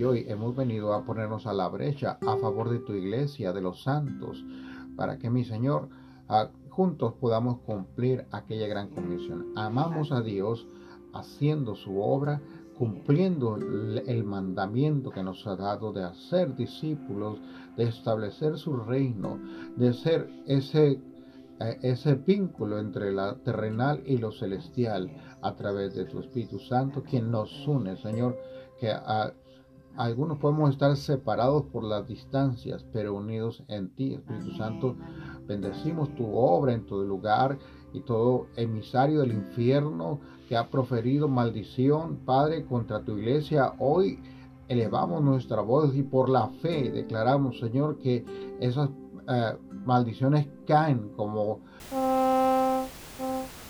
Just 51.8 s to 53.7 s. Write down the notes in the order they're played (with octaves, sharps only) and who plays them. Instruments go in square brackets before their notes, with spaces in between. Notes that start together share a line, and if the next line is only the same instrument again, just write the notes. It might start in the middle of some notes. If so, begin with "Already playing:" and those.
[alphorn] C4
C4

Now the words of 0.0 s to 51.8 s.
hoy hemos venido a ponernos a la brecha a favor de tu iglesia, de los santos, para que mi Señor, juntos podamos cumplir aquella gran comisión. Amamos a Dios haciendo su obra, cumpliendo el mandamiento que nos ha dado de hacer discípulos, de establecer su reino, de ser ese, ese vínculo entre la terrenal y lo celestial a través de tu Espíritu Santo, quien nos une, Señor, que a, algunos podemos estar separados por las distancias, pero unidos en ti, Espíritu Santo. Bendecimos tu obra en todo lugar y todo emisario del infierno que ha proferido maldición, Padre, contra tu iglesia. Hoy elevamos nuestra voz y por la fe declaramos, Señor, que esas maldiciones caen como